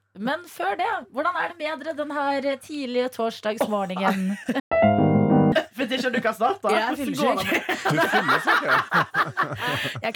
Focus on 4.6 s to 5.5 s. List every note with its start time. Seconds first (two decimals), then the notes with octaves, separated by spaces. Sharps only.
4.71 E5
4.82 G#2 F5
4.98 D#3 G3 B3
5.14 G#2
5.30 D#3 G3 B3